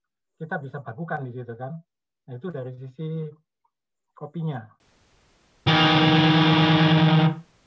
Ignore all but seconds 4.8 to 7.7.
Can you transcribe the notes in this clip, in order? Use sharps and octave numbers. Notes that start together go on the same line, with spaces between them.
D#3 E3